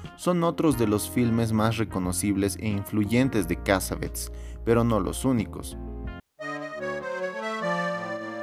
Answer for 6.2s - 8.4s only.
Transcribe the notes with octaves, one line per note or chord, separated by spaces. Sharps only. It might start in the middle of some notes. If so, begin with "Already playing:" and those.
D3 D#5
D#5
D2
C#5
F#3 C5
C#5
A3
E5
F3 D5
A2
A#3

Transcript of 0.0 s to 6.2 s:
son otros de los filmes más reconocibles e influyentes de Cassavetes, pero no los únicos.